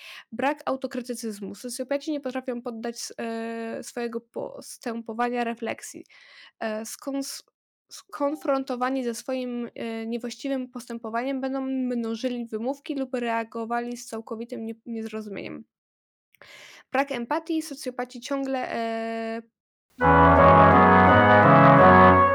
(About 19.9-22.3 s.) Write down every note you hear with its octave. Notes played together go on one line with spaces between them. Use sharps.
E2 E3 C#4 B4
F#2 E3 G#3 C#4 C#5
F#2 F#3 B3 G#4
G#2 G#3 B3 F#5
C#3 E3 G#3 C#4 E5
F#2 F#3 B3 C#5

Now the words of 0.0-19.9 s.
Brak autokrytycyzmu. Socjopaci nie potrafią poddać e, swojego postępowania refleksji. E, skons- Skonfrontowani ze swoim e, niewłaściwym postępowaniem będą mnożyli wymówki lub reagowali z całkowitym nie- niezrozumieniem. Brak empatii. Socjopaci ciągle e,